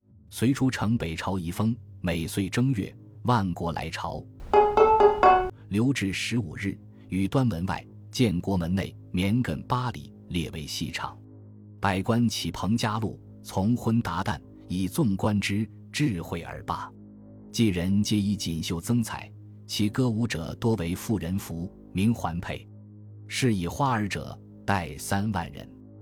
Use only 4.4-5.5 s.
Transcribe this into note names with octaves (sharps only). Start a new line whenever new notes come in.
G#4
A4
G#4
F#4